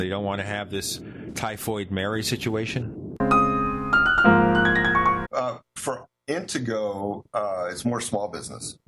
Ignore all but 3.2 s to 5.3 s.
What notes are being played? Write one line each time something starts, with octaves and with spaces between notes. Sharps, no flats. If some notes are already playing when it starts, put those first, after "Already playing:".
Already playing: C#3 G#3 C4
D#6
F6
F#6
F6
G#2 F3 A#3
F#6
G#6
A#6
G#6
C#6
C#6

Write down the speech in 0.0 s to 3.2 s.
They don't want to have this typhoid Mary situation.